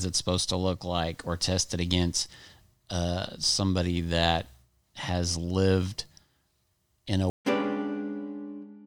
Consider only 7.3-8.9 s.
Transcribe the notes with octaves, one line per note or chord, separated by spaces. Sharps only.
G#3 C#4 D4 G4 B4 D5